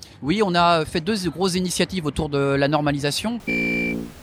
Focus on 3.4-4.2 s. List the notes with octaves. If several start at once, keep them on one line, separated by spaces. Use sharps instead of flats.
A#1 D7